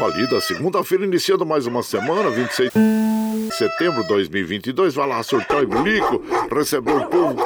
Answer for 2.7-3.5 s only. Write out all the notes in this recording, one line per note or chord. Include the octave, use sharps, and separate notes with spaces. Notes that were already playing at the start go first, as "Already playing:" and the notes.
A3